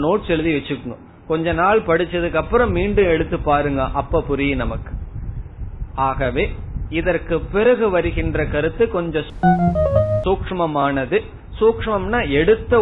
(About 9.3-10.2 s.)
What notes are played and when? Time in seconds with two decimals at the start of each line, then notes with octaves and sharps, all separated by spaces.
9.43 F3 F#5
9.59 F5
9.67 D#2
9.75 D#5
9.86 C#5
9.91 G#2 D#5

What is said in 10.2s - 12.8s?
சூக்மமானது சூக்மம்னா எடுத்த